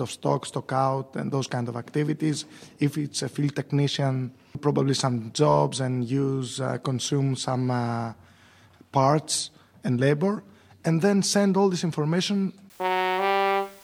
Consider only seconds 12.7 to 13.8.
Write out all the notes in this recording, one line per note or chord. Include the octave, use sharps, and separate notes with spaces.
F#3
G3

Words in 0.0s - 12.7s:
of stock, stock out, and those kind of activities. If it's a field technician, probably some jobs and use, consume some parts and labor, and then send all this information